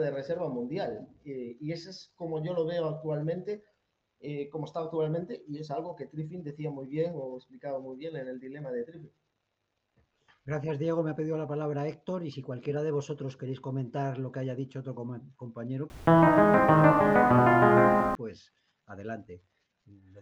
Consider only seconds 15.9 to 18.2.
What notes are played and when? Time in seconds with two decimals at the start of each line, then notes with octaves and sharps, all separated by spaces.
16.07 E3
16.23 D#4
16.38 G#3
16.54 C4
16.69 D#3
16.84 D4
17.01 G#3
17.16 B3
17.30 B2
17.46 F4
17.62 G#3
17.77 C4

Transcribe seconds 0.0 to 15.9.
de reserva mundial. Eh, y eso es como yo lo veo actualmente, eh, como está actualmente, y es algo que Triffin decía muy bien o explicaba muy bien en el dilema de Triffin. Gracias, Diego. Me ha pedido la palabra Héctor y si cualquiera de vosotros queréis comentar lo que haya dicho otro compañero,